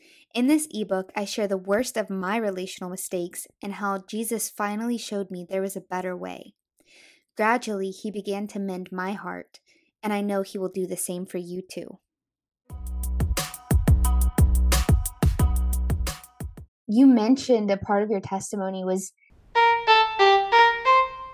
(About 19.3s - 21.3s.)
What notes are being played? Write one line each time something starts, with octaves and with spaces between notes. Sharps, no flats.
A#4
A4
G4
A#4
C5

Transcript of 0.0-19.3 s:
In this ebook, I share the worst of my relational mistakes and how Jesus finally showed me there was a better way. Gradually, he began to mend my heart, and I know he will do the same for you too. You mentioned a part of your testimony was